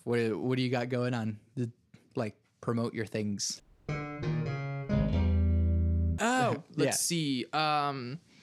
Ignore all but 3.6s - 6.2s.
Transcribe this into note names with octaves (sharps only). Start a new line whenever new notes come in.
D3
A#2 D#3
C#3
G#1 C#3 G#3
E2 G3